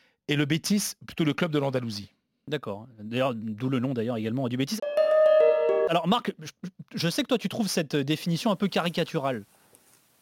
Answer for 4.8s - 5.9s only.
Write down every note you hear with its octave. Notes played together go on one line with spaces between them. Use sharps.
D5
D#5
D#5
D5
A#4
G4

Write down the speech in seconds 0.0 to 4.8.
et le Betis plutôt le club de l'Andalousie. D'accord. D'ailleurs, d'où le nom d'ailleurs également du Betis.